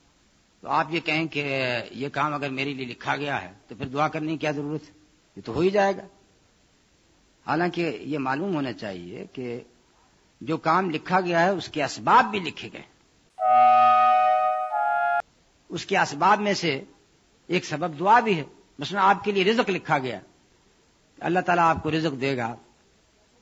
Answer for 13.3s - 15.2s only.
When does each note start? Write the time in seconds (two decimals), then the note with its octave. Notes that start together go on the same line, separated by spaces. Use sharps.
13.41 D#5 F#5
14.72 F5 G#5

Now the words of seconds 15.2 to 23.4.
اس کے اسباب میں سے ایک سبب دعا بھی ہے۔ مثلا آپ کے لیے رزق لکھا گیا۔ اللہ تعالیٰ آپ کو رزق دے گا۔